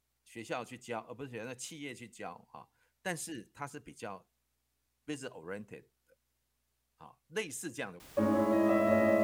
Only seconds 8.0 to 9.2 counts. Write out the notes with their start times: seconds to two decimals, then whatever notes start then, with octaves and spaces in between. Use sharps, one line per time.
8.17 A2 G#3 C#4 D#4
8.35 E4
8.52 D#5
8.69 E5
8.87 A2 G#3 C#4 D#5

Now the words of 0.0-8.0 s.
学校去教，而不是学校企业去教哈？但是它是比较 business oriented 的，好，类似这样的。